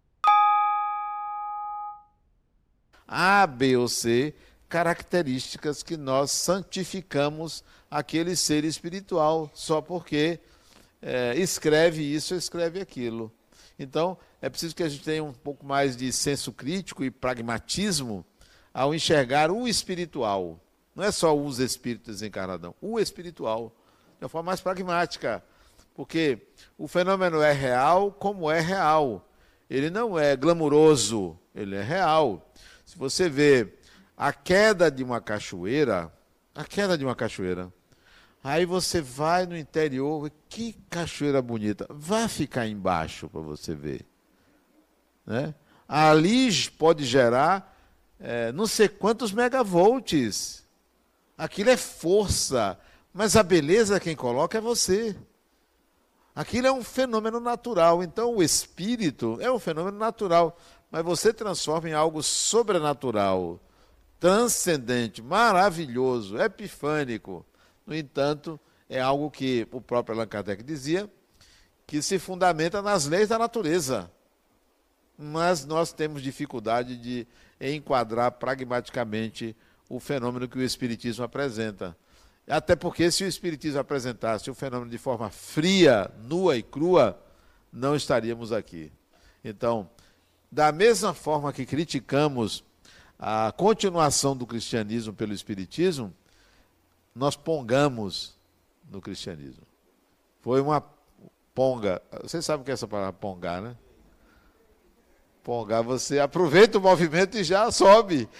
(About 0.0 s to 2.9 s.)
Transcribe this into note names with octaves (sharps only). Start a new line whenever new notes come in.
G#5 D#6